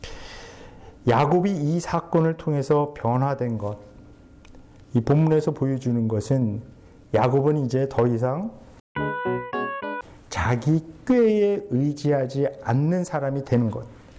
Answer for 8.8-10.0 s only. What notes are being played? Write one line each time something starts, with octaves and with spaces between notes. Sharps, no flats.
D2 D3 G#3 B4
B1 B2 F#3
B2 G#3 C#4 F#4 C#5
G#3 D4 B4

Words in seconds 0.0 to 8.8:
야곱이 이 사건을 통해서 변화된 것, 이 본문에서 보여주는 것은 야곱은 이제 더 이상